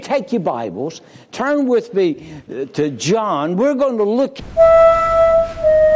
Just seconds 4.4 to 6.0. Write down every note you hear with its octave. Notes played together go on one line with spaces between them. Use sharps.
E5
D#5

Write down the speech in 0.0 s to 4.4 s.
take your Bibles, turn with me to John. We're going to look